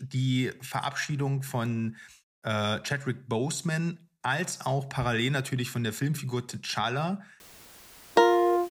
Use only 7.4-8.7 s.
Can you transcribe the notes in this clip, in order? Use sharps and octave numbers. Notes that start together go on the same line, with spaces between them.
F4 A#4